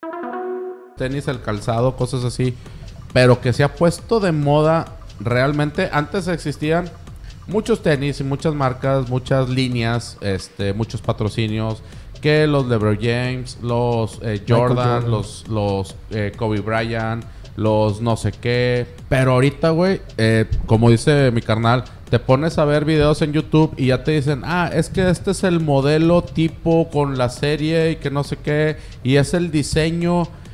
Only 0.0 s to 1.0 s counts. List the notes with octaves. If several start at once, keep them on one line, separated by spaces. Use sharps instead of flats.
E4
F4
B3
F#4